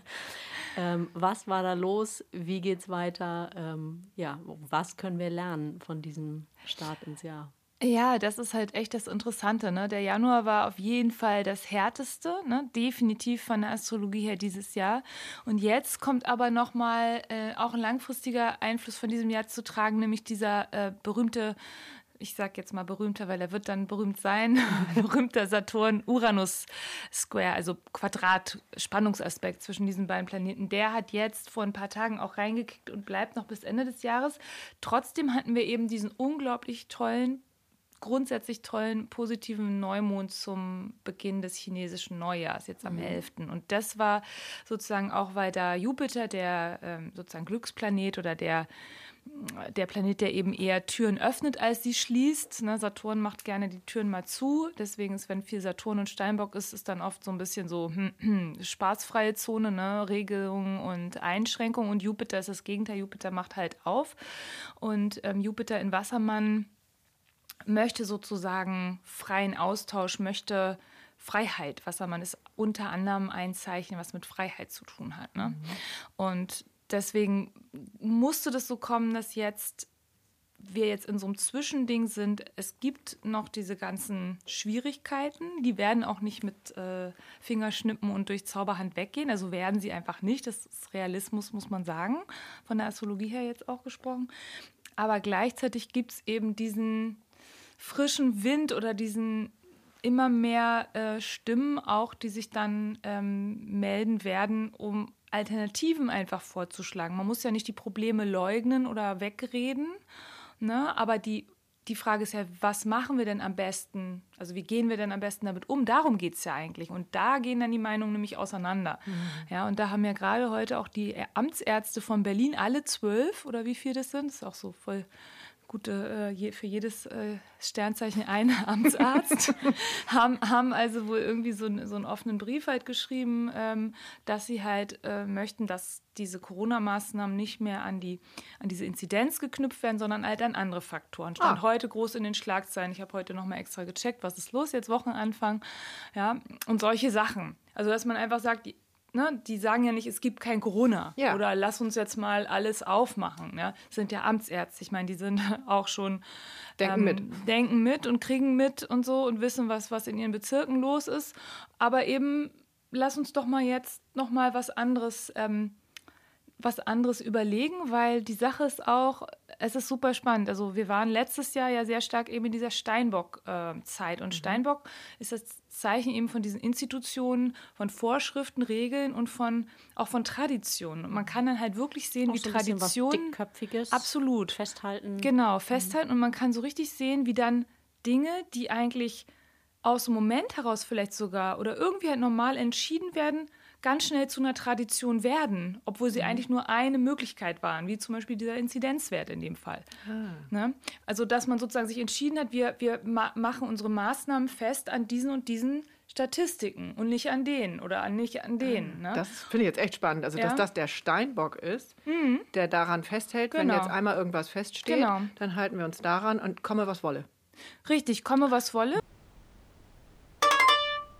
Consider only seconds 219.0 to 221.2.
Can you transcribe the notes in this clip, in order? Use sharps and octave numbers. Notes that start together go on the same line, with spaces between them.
D5
C#5
C6
D5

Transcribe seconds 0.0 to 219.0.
ähm, was war da los? Wie geht's weiter? Ähm, ja, was können wir lernen von diesem Start ins Jahr? Ja, das ist halt echt das Interessante. Ne? Der Januar war auf jeden Fall das härteste, ne? definitiv von der Astrologie her dieses Jahr. Und jetzt kommt aber nochmal äh, auch ein langfristiger Einfluss von diesem Jahr zu tragen, nämlich dieser äh, berühmte ich sag jetzt mal berühmter, weil er wird dann berühmt sein, berühmter Saturn-Uranus-Square, also Quadrat-Spannungsaspekt zwischen diesen beiden Planeten. Der hat jetzt vor ein paar Tagen auch reingekickt und bleibt noch bis Ende des Jahres. Trotzdem hatten wir eben diesen unglaublich tollen grundsätzlich tollen, positiven Neumond zum Beginn des chinesischen Neujahrs, jetzt am mhm. 11. Und das war sozusagen auch, weil da Jupiter, der ähm, sozusagen Glücksplanet oder der der Planet, der eben eher Türen öffnet, als sie schließt. Ne, Saturn macht gerne die Türen mal zu. Deswegen ist, wenn viel Saturn und Steinbock ist, ist dann oft so ein bisschen so hm, hm, spaßfreie Zone, ne? Regelung und Einschränkung. Und Jupiter ist das Gegenteil. Jupiter macht halt auf. Und ähm, Jupiter in Wassermann möchte sozusagen freien Austausch, möchte Freiheit. Wassermann ist unter anderem ein Zeichen, was mit Freiheit zu tun hat. Ne? Mhm. Und deswegen musste das so kommen, dass jetzt wir jetzt in so einem Zwischending sind. Es gibt noch diese ganzen Schwierigkeiten, die werden auch nicht mit äh, Fingerschnippen und durch Zauberhand weggehen. Also werden sie einfach nicht. Das ist Realismus, muss man sagen, von der Astrologie her jetzt auch gesprochen. Aber gleichzeitig gibt es eben diesen frischen Wind oder diesen immer mehr äh, Stimmen auch, die sich dann ähm, melden werden, um Alternativen einfach vorzuschlagen. Man muss ja nicht die Probleme leugnen oder wegreden, ne? aber die, die Frage ist ja, was machen wir denn am besten? Also wie gehen wir denn am besten damit um? Darum geht es ja eigentlich. Und da gehen dann die Meinungen nämlich auseinander. Mhm. Ja, und da haben ja gerade heute auch die Amtsärzte von Berlin, alle zwölf oder wie viel das sind, das ist auch so voll gute, äh, für jedes äh, Sternzeichen ein Amtsarzt, haben, haben also wohl irgendwie so, so einen offenen Brief halt geschrieben, ähm, dass sie halt äh, möchten, dass diese Corona-Maßnahmen nicht mehr an, die, an diese Inzidenz geknüpft werden, sondern halt an andere Faktoren. Stand ah. heute groß in den Schlagzeilen. Ich habe heute nochmal extra gecheckt, was ist los, jetzt Wochenanfang. Ja, und solche Sachen. Also, dass man einfach sagt, ne, die sagen ja nicht, es gibt kein Corona ja. oder lass uns jetzt mal alles aufmachen. Ne? Sind ja Amtsärzte, ich meine, die sind auch schon denken ähm, mit, denken mit und kriegen mit und so und wissen was, was in ihren Bezirken los ist. Aber eben lass uns doch mal jetzt noch mal was anderes. Ähm, was anderes überlegen, weil die Sache ist auch, es ist super spannend. Also wir waren letztes Jahr ja sehr stark eben in dieser Steinbock-Zeit. und mhm. Steinbock ist das Zeichen eben von diesen Institutionen, von Vorschriften, Regeln und von auch von Traditionen. Und man kann dann halt wirklich sehen, auch wie so Traditionen. Absolut. Festhalten. Genau, festhalten. Mhm. Und man kann so richtig sehen, wie dann Dinge, die eigentlich aus dem Moment heraus vielleicht sogar oder irgendwie halt normal entschieden werden, ganz schnell zu einer Tradition werden, obwohl sie mhm. eigentlich nur eine Möglichkeit waren, wie zum Beispiel dieser Inzidenzwert in dem Fall. Ah. Ne? Also, dass man sozusagen sich entschieden hat, wir, wir ma machen unsere Maßnahmen fest an diesen und diesen Statistiken und nicht an denen oder an, nicht an denen. Ne? Das finde ich jetzt echt spannend. Also, ja. dass das der Steinbock ist, mhm. der daran festhält, genau. wenn jetzt einmal irgendwas feststeht, genau. dann halten wir uns daran und komme, was wolle. Richtig, komme was wolle.